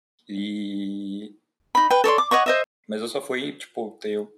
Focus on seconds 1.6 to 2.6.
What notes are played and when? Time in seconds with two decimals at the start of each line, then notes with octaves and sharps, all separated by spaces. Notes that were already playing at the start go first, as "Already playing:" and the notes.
1.75 D#4 B5
1.90 B4 G5
2.04 A4 C#5 D5 C6
2.18 D6
2.31 C#5 D#5 F#5 C#6
2.46 C5 D#5 E5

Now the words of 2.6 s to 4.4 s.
mas eu só fui tipo ter